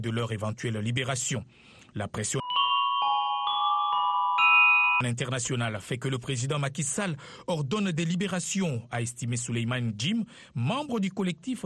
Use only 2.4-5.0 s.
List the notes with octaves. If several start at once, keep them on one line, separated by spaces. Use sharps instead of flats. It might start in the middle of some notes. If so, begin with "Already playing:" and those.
Already playing: B5
F#7
C#6 F7 G7
G#5
D6
B5
E6 D#7 F7
B5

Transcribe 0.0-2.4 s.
de leur éventuelle libération. La pression